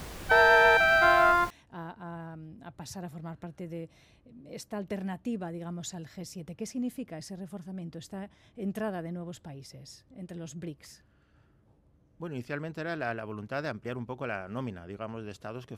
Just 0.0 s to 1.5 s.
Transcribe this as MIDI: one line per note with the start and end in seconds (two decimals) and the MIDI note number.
0.31 0.77 70
0.31 0.77 76
0.31 1.35 79
0.31 0.77 81
0.80 1.32 76
1.01 1.44 65
1.01 1.44 77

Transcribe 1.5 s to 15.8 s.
a, pasar a formar parte de esta alternativa, digamos, al G7. ¿Qué significa ese reforzamiento, esta entrada de nuevos países entre los BRICS? Bueno, inicialmente era la, voluntad de ampliar un poco la nómina, digamos, de estados que